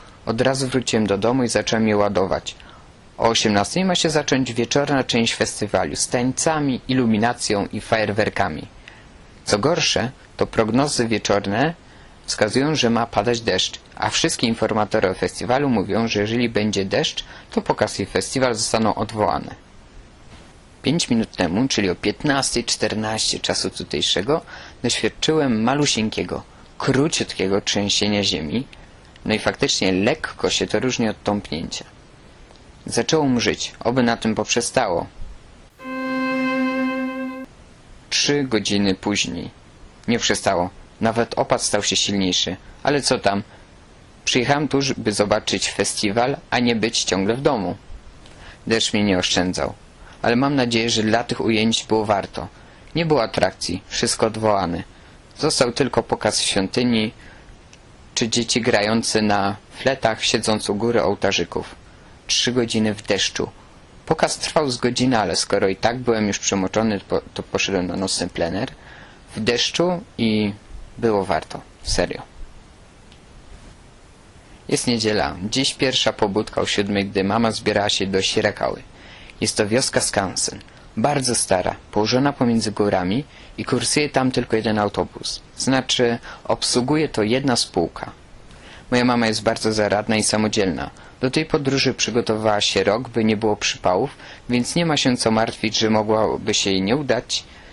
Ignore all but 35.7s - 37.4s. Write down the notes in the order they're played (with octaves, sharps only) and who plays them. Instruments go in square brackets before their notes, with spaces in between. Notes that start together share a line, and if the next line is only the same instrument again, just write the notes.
[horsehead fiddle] C4 C5